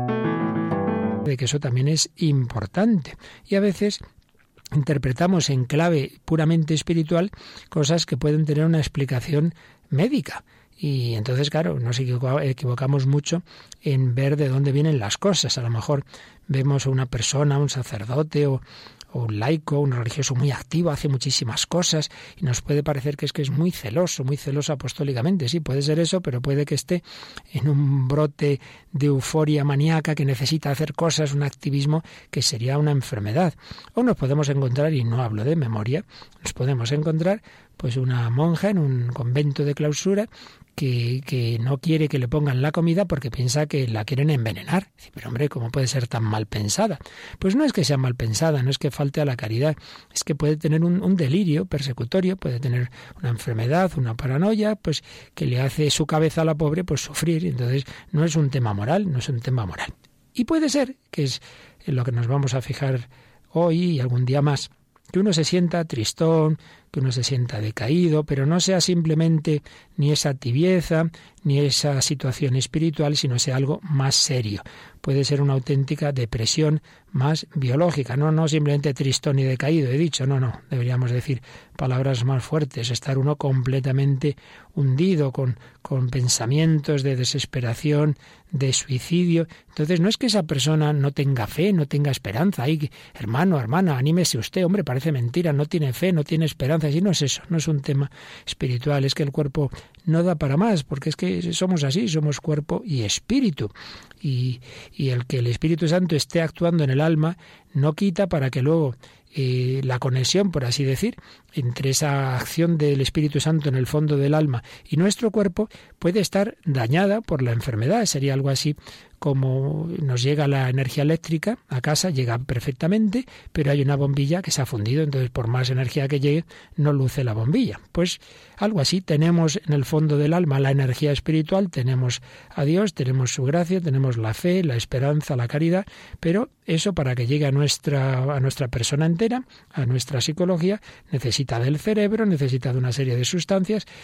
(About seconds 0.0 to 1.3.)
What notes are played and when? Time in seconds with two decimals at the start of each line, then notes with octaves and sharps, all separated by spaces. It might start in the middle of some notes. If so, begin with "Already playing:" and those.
Already playing: B2
0.08 A3
0.24 E3
0.40 A2
0.55 E3
0.71 G2 E3
0.87 A3
1.02 A2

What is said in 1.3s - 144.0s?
de que eso también es importante. Y a veces interpretamos en clave puramente espiritual cosas que pueden tener una explicación médica. Y entonces, claro, nos equivocamos mucho en ver de dónde vienen las cosas. A lo mejor vemos a una persona, un sacerdote o, o un laico, un religioso muy activo, hace muchísimas cosas y nos puede parecer que es que es muy celoso, muy celoso apostólicamente. Sí, puede ser eso, pero puede que esté en un brote de euforia maníaca que necesita hacer cosas, un activismo que sería una enfermedad. O nos podemos encontrar, y no hablo de memoria, nos podemos encontrar pues una monja en un convento de clausura que, que, no quiere que le pongan la comida porque piensa que la quieren envenenar. Pero hombre, ¿cómo puede ser tan mal pensada? Pues no es que sea mal pensada, no es que falte a la caridad, es que puede tener un, un delirio persecutorio, puede tener una enfermedad, una paranoia, pues que le hace su cabeza a la pobre pues sufrir. Entonces no es un tema moral, no es un tema moral. Y puede ser, que es en lo que nos vamos a fijar hoy y algún día más, que uno se sienta tristón, que uno se sienta decaído, pero no sea simplemente ni esa tibieza, ni esa situación espiritual, sino sea algo más serio. Puede ser una auténtica depresión más biológica, no, no simplemente tristón y decaído, he dicho, no, no, deberíamos decir palabras más fuertes, estar uno completamente hundido con, con pensamientos de desesperación, de suicidio. Entonces no es que esa persona no tenga fe, no tenga esperanza, hermano, hermana, anímese usted, hombre, parece mentira, no tiene fe, no tiene esperanza, y no es eso, no es un tema espiritual, es que el cuerpo no da para más, porque es que somos así, somos cuerpo y espíritu. Y, y el que el Espíritu Santo esté actuando en el alma no quita para que luego eh, la conexión, por así decir, entre esa acción del Espíritu Santo en el fondo del alma y nuestro cuerpo puede estar dañada por la enfermedad. Sería algo así como nos llega la energía eléctrica a casa, llega perfectamente, pero hay una bombilla que se ha fundido, entonces por más energía que llegue, no luce la bombilla. Pues algo así, tenemos en el fondo del alma la energía espiritual, tenemos a Dios, tenemos su gracia, tenemos la fe, la esperanza, la caridad, pero eso para que llegue a nuestra, a nuestra persona entera, a nuestra psicología, necesita del cerebro, necesita de una serie de sustancias